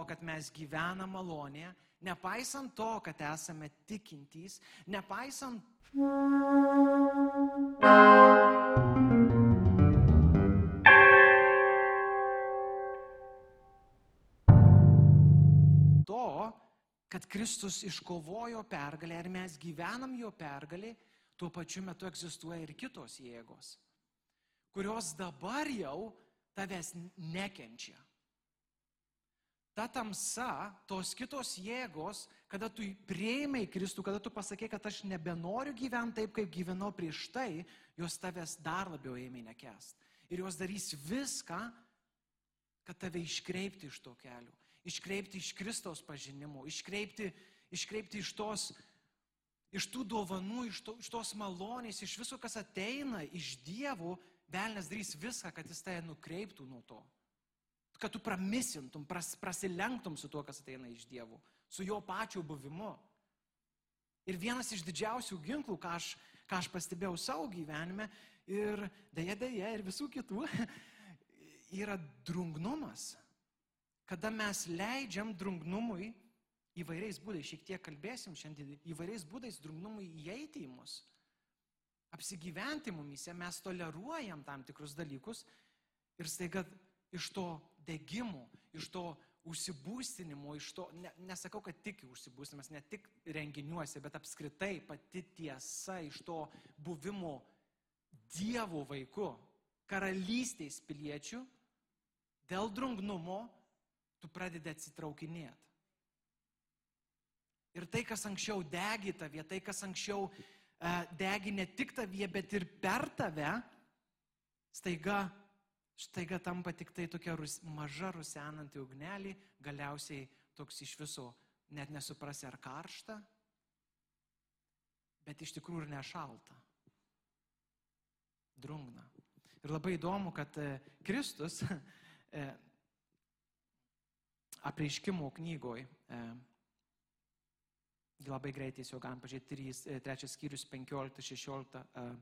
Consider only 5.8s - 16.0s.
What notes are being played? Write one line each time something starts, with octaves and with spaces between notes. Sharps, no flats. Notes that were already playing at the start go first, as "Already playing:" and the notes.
C#4
G#3 C4 C5
B2
C4
A#3
A#2
F#2
F#2
D3
C2
D#2
E2
G2
G4 C5 C#5 G5 A5
G2 A#2 D3 F3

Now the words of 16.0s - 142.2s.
to, kad Kristus iškovojo pergalę ir mes gyvenam jo pergalį, tuo pačiu metu egzistuoja ir kitos jėgos, kurios dabar jau tavęs nekenčia ta tamsa, tos kitos jėgos, kada tu prieimai Kristų, kada tu pasakė, kad aš nebenoriu gyventi taip, kaip gyvenau prieš tai, jos tavęs dar labiau ėmė nekest. Ir jos darys viską, kad tave iškreipti iš to kelių, iškreipti iš Kristaus pažinimų, iškreipti, iškreipti iš tos, iš tų dovanų, iš, to, iš tos malonės, iš viso, kas ateina iš dievų, velnės darys viską, kad jis tave nukreiptų nuo to kad tu pramisintum, pras, prasilenktum su tuo, kas ateina iš dievų, su jo pačiu buvimu. Ir vienas iš didžiausių ginklų, ką aš, ką aš pastebėjau savo gyvenime ir dėja, dėja, ir visų kitų, yra drungnumas. Kada mes leidžiam drungnumui įvairiais būdais, šiek tiek kalbėsim šiandien, įvairiais būdais drungnumui įeiti į mus, apsigyventi mumise, mes toleruojam tam tikrus dalykus ir staiga iš to degimo, iš to užsibūstinimo, iš to, ne, nesakau, kad tik užsibūstinimas, ne tik renginiuose, bet apskritai pati tiesa iš to buvimo Dievo vaiku, karalystės piliečių, dėl drungnumo tu pradedi atsitraukinėti. Ir tai, kas anksčiau degi tavie, tai, kas anksčiau uh, degi ne tik tavie, bet ir per tave, staiga Štaiga tampa tik tai tokia rus, maža rusenanti ugnelį, galiausiai toks iš viso net nesuprasi ar karšta, bet iš tikrųjų ir nešalta. Drungna. Ir labai įdomu, kad e, Kristus e, apreiškimo knygoje, labai greitai jau galim pažiūrėti, 3 skyrius 15-16,